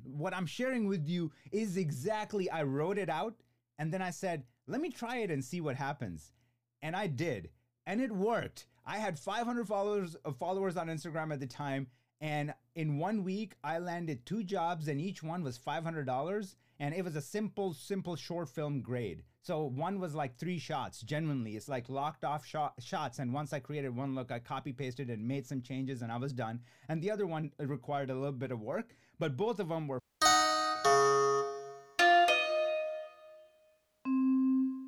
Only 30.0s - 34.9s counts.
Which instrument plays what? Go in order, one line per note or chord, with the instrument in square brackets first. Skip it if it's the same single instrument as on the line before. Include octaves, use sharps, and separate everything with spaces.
[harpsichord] D#4 F#5
C#3
[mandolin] F4
D#5
[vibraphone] C4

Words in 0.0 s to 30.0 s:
What I'm sharing with you is exactly, I wrote it out And then I said, let me try it and see what happens. And I did. And it worked. I had 500 followers uh, followers on Instagram at the time. And in one week, I landed two jobs, and each one was $500. And it was a simple, simple short film grade. So one was like three shots, genuinely. It's like locked off shot, shots. And once I created one look, I copy pasted and made some changes, and I was done. And the other one required a little bit of work, but both of them were